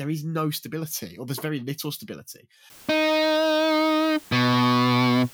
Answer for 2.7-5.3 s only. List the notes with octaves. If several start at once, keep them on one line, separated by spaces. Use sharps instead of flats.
D#4
B2